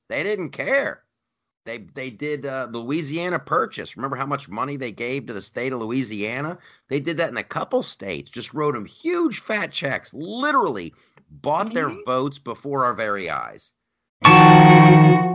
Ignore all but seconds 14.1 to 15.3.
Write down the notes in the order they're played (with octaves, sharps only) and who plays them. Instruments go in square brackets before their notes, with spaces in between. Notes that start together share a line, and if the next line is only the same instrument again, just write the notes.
[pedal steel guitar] D#3 A5 C#6 [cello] F3 F#4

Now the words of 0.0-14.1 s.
They didn't care. They they did uh, Louisiana Purchase. Remember how much money they gave to the state of Louisiana? They did that in a couple states. Just wrote them huge fat checks. Literally bought mm-hmm. their votes before our very eyes.